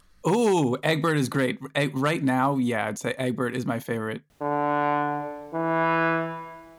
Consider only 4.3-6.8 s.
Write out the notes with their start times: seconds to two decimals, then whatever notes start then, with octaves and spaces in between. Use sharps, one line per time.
4.41 D3
5.53 E3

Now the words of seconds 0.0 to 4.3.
Oh, Egbert is great. Egg, right now, yeah, I'd say Egbert is my favorite.